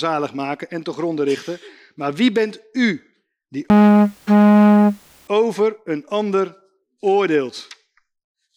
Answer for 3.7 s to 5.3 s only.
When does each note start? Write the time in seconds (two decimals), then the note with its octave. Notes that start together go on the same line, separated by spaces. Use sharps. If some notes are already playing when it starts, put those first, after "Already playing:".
Already playing: G#3
4.28 G#3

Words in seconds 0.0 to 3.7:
zalig maken en te gronden richten. Maar wie bent u die